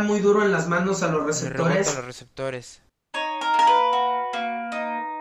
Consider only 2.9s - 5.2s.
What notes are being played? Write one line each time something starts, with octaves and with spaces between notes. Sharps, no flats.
D#4 C#5
A#4
A#3
A#4
B4
F#4
A#3
D#4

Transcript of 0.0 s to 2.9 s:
muy duro en las manos a los Le receptores, rebota a los receptores.